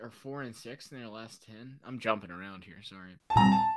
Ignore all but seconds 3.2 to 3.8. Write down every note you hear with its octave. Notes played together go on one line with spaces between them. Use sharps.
A5
A#2 G3 C4 A#5
A5